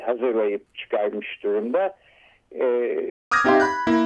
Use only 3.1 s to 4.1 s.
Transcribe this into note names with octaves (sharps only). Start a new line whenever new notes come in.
D6 D#6 F6 G6 G#6 A#6
C4 D#4 G4 E5 F5 C6
B5 F#6 G6
A#3 E4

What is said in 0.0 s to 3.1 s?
hazırlayıp çıkarmış durumda. E,